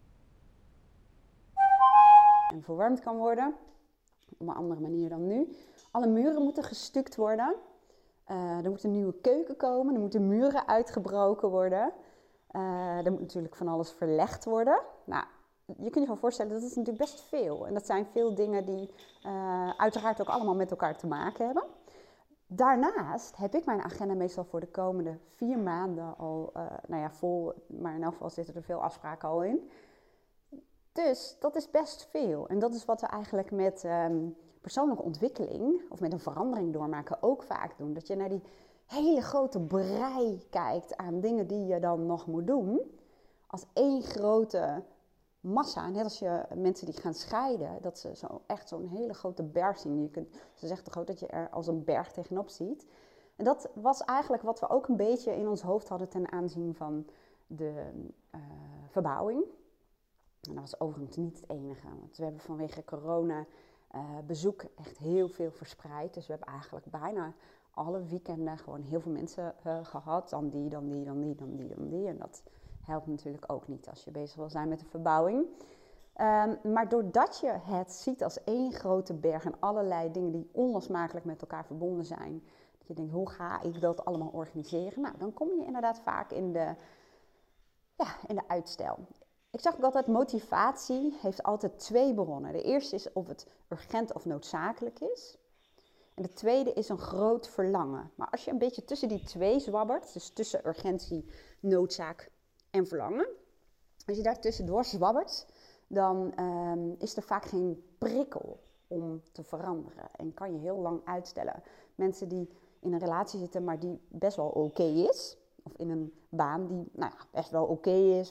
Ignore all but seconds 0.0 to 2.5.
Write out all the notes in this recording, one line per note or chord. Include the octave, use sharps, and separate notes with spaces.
G5
G5
C6
G#5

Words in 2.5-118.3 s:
en verwarmd kan worden. Op een andere manier dan nu. Alle muren moeten gestukt worden. Er moet een nieuwe keuken komen. Er moeten muren uitgebroken worden. Er moet natuurlijk van alles verlegd worden. Nou, je kunt je gewoon voorstellen, dat is natuurlijk best veel. En dat zijn veel dingen die uh, uiteraard ook allemaal met elkaar te maken hebben. Daarnaast heb ik mijn agenda meestal voor de komende vier maanden al uh, nou ja, vol, maar in elk geval zitten er veel afspraken al in. Dus dat is best veel. En dat is wat we eigenlijk met um, persoonlijke ontwikkeling of met een verandering doormaken ook vaak doen. Dat je naar die hele grote brei kijkt aan dingen die je dan nog moet doen. Als één grote massa, net als je mensen die gaan scheiden, dat ze zo echt zo'n hele grote berg zien. Je kunt, ze zegt toch ook dat je er als een berg tegenop ziet. En dat was eigenlijk wat we ook een beetje in ons hoofd hadden ten aanzien van de uh, verbouwing. En dat was overigens niet het enige, want we hebben vanwege corona uh, bezoek echt heel veel verspreid. Dus we hebben eigenlijk bijna alle weekenden gewoon heel veel mensen uh, gehad. Dan die, dan die, dan die, dan die, dan die. En dat helpt natuurlijk ook niet als je bezig wil zijn met de verbouwing. Um, maar doordat je het ziet als één grote berg en allerlei dingen die onlosmakelijk met elkaar verbonden zijn, dat je denkt, hoe ga ik dat allemaal organiseren? Nou, dan kom je inderdaad vaak in de, ja, in de uitstel. Ik zeg ook altijd, motivatie heeft altijd twee bronnen. De eerste is of het urgent of noodzakelijk is. En de tweede is een groot verlangen. Maar als je een beetje tussen die twee zwabbert, dus tussen urgentie, noodzaak en verlangen. Als je daar tussendoor zwabbert, dan um, is er vaak geen prikkel om te veranderen. En kan je heel lang uitstellen. Mensen die in een relatie zitten, maar die best wel oké is. Of in een baan die nou ja, best wel oké is.